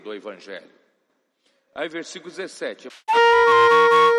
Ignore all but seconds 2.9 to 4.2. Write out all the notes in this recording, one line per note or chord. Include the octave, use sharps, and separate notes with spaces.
A5
A#4 A#5
B5
C#6
C6
C#6
C#6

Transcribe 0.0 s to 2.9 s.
do Evangelho. Aí, versículo 17: